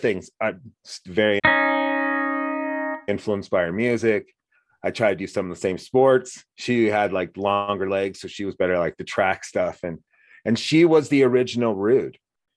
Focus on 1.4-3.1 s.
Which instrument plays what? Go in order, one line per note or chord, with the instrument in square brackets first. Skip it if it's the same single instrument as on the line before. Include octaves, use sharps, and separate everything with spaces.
[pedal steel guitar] C#4 D#4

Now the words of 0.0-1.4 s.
things i'm very